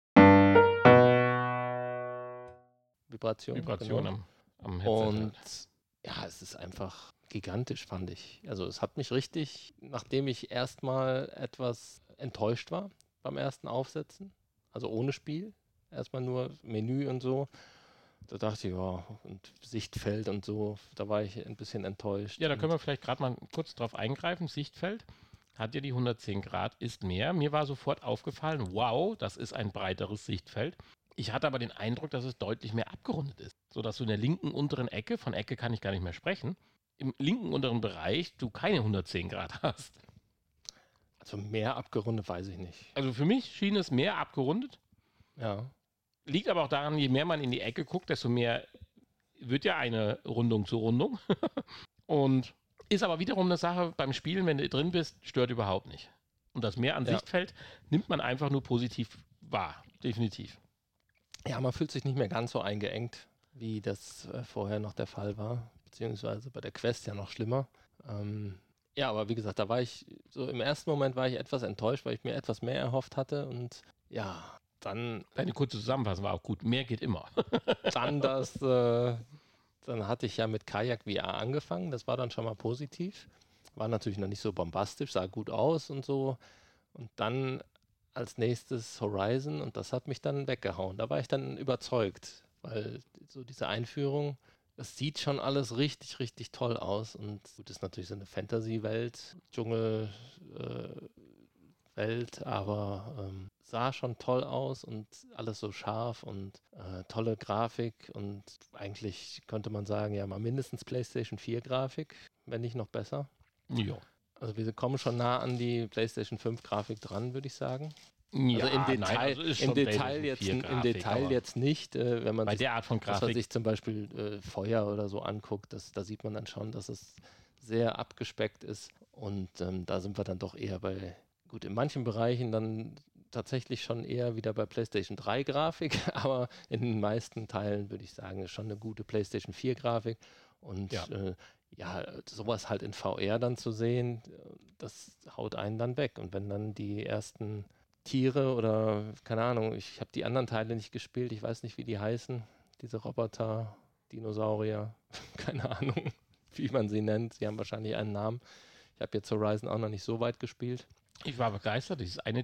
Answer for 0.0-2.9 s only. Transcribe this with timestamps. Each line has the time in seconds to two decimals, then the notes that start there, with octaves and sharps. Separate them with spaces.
0.17 G2
0.55 A#4
0.85 B2